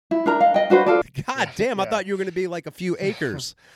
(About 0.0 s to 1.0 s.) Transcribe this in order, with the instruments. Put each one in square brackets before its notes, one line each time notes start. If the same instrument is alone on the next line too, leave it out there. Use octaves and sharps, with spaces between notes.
[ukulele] E4
D4 A#4 A#5
D#5 F5
D#5 G5
D4 F#4 B4 C5
F4 A4 D5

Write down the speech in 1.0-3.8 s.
God damn! I thought you were going to be like a few acres,